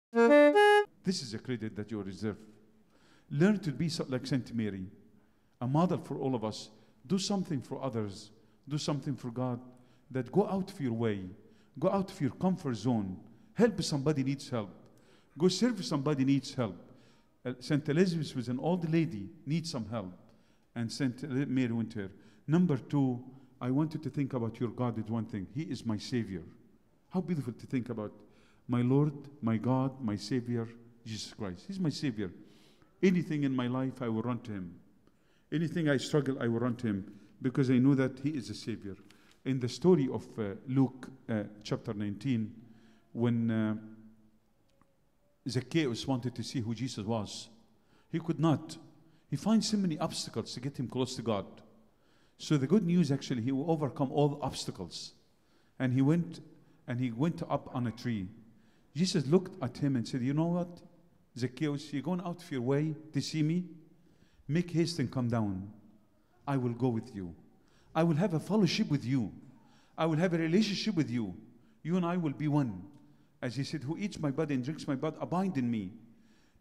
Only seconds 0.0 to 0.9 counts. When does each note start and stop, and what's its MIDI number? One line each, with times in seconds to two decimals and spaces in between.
0.15 0.26 58
0.29 0.47 62
0.55 0.78 68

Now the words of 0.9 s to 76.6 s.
this is a credit that you reserve. Learn to be like Saint Mary, a model for all of us. Do something for others. Do something for God. That go out of your way. Go out of your comfort zone. Help somebody needs help. Go serve somebody needs help. Uh, Saint Elizabeth was an old lady, needs some help. And Saint Mary went to her. Number two, I want you to think about your God is one thing. He is my Savior. How beautiful to think about my Lord, my God, my Savior, Jesus Christ. He's my Savior. Anything in my life, I will run to Him. Anything I struggle, I will run to Him because I know that He is a Savior. In the story of uh, Luke uh, chapter 19, when uh, Zacchaeus wanted to see who Jesus was, he could not. He finds so many obstacles to get him close to God. So the good news actually, he will overcome all the obstacles. And he went and he went up on a tree. Jesus looked at him and said, You know what, Zacchaeus, you're going out of your way to see me? Make haste and come down. I will go with you. I will have a fellowship with you. I will have a relationship with you. You and I will be one. As he said, Who eats my body and drinks my blood, abide in me.